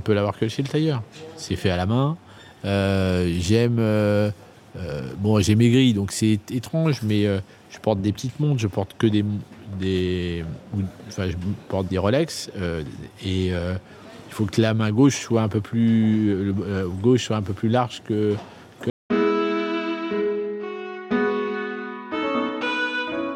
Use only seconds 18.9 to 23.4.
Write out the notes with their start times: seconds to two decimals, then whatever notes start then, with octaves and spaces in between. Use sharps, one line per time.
19.10 G#3 B3 E4
20.11 G#3
20.61 F#4
21.10 G#3 B3 F#4
22.11 D#4 A4
22.23 C#4
22.35 B3 D#4
22.61 B4
23.07 D#4
23.12 C#4 E4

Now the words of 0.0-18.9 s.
ne peut l'avoir que chez le tailleur. C'est fait à la main. J'aime. Euh, bon, j'ai maigri, donc c'est étrange, mais euh, je porte des petites montres, je porte que des. des enfin, je porte des Rolex. euh, et il faut que la main gauche soit un peu plus. gauche soit un peu plus large que, que